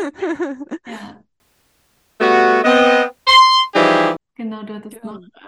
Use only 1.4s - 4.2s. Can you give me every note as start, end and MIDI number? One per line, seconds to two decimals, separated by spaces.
2.21 2.58 55
2.21 2.58 57
2.21 2.58 59
2.21 2.58 66
2.64 3.03 59
2.64 3.03 60
2.64 3.03 75
3.27 3.61 84
3.75 4.11 52
3.75 4.11 53
3.75 4.11 55
3.75 4.11 63
3.75 4.11 67
3.75 4.11 68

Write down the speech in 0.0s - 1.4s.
ja,